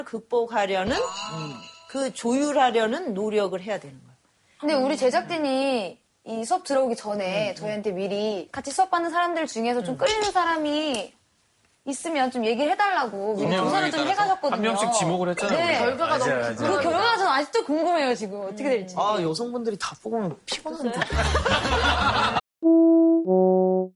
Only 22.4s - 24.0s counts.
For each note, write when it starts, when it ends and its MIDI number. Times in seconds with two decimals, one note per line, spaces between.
22.64 23.20 64
23.27 23.82 54